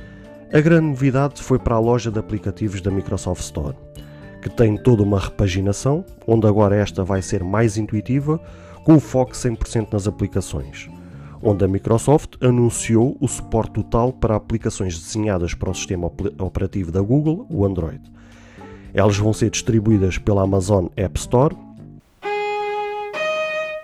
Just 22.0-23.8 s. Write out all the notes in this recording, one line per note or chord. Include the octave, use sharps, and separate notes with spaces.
G#4
D#5